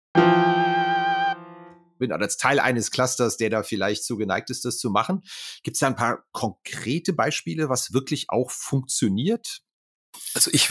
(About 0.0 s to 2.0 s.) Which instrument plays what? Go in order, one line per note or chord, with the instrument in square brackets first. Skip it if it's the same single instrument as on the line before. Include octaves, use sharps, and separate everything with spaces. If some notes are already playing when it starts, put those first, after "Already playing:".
[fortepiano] E3 F3 [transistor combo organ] G5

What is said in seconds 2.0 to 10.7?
bin oder als Teil eines Clusters, der da vielleicht zu geneigt ist, das zu machen? Gibt es da ein paar konkrete Beispiele, was wirklich auch funktioniert? Also ich